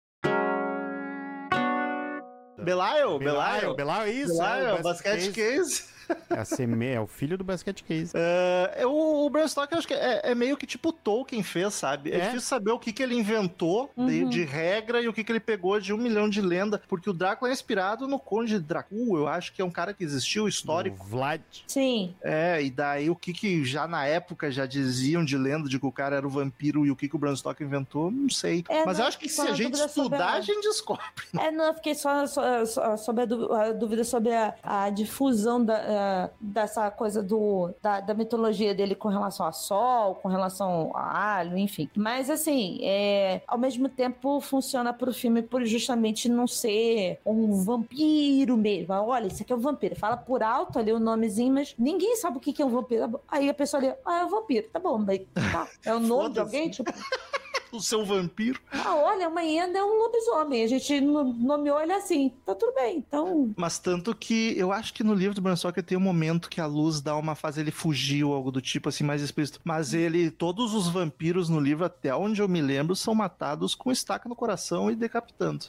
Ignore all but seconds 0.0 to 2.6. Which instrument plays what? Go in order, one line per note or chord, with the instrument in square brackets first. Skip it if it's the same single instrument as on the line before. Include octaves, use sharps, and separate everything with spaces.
[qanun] F#3 G#3 A#4 [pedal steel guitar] C#4
[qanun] B3 C#5 F#5 [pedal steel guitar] D4 F#4